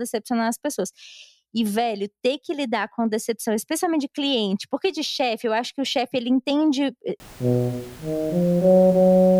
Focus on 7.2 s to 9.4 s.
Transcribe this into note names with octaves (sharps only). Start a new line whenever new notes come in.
B2
D#3
F3
F#3
F#3